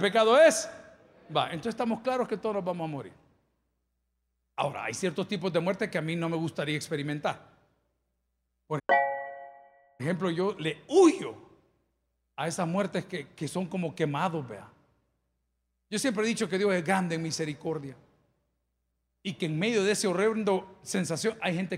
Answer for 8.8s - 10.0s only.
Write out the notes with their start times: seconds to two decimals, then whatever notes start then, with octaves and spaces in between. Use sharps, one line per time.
8.89 C#5 F5 G#5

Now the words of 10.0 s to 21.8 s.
ejemplo, yo le huyo a esas muertes que, son como quemados, vea. Yo siempre he dicho que Dios es grande en misericordia. Y que en medio de ese horrendo sensación hay gente